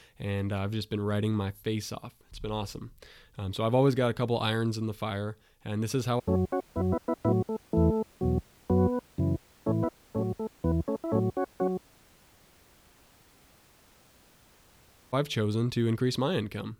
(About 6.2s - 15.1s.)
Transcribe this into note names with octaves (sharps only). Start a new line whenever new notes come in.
F#2 F#3 A3 C#4
C#4 F#4
F#2 F#3 B3 E4
B3 E4
B3 E4
A2 F#3 B3 E4
A3
E2 E3 A3
E2 B2 F#3
F#2 F#3 B3
F#2 C#3 E3
A2 E3 A3 C#4
B3 E4
A2 F#3 A3 C#4
A3
E2 E3 B3
A3 C#4
E4
A2 F#3 A3 C#4
C#4 F#4
F#3 C#4 F#4